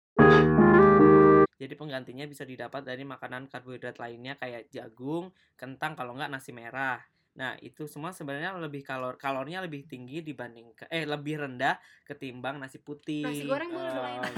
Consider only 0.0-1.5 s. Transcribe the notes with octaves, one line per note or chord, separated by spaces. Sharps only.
D#2 G#4
G#3 F4
F4
G4
D#3 G4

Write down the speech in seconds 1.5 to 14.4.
Jadi penggantinya bisa didapat dari makanan karbohidrat lainnya kayak jagung, kentang kalau nggak nasi merah. Nah, itu semua sebenarnya lebih kalor kalorinya lebih tinggi dibanding eh lebih rendah ketimbang nasi putih. Nasi goreng boleh Em,